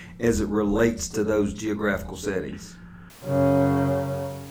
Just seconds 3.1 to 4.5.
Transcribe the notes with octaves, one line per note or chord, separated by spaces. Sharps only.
F#2 C#3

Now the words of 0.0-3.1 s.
as it relates to those geographical settings?